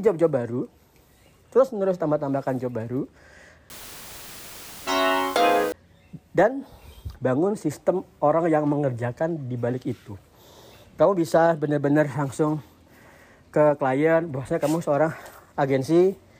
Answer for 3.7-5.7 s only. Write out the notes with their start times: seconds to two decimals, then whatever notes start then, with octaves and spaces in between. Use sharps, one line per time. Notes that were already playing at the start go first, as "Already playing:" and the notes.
4.87 C#4 F#4 E5 A#5 C6
5.36 F3 A#3 C4 D#4 G#4 B4 F5